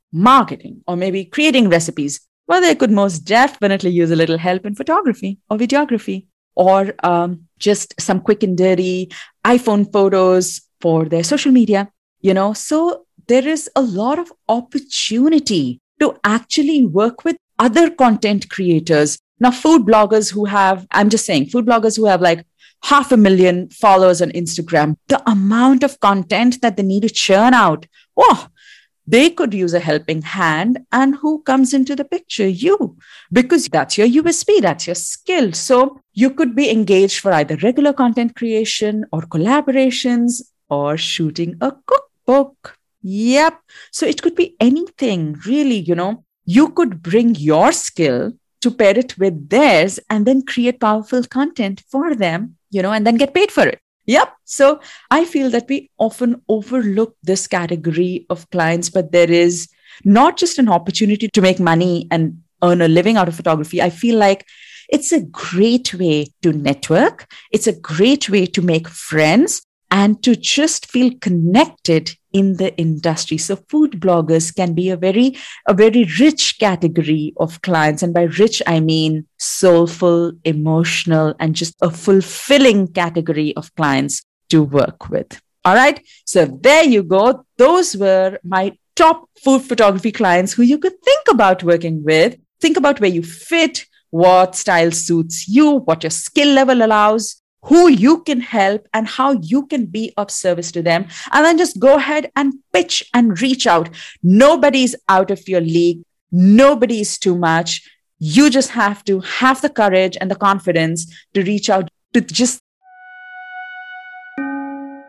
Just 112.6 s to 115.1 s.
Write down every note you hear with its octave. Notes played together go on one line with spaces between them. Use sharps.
F#5
C#4